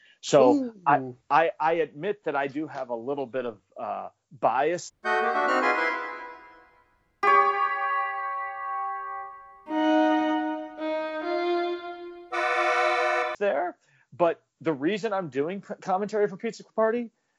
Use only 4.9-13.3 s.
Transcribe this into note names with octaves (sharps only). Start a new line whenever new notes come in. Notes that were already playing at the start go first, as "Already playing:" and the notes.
A3 F#4 D#5 F#5 G6
A#3 G4
D4 F#4 E5
C4 D#4 F#4 F6 F#6
F4 G#4 B4 G#5 C6
E4 B4 E5 C6
G4 C#5
D#4 F#5
D#4
F4
F4 B4 D#5 F#5 D6 E6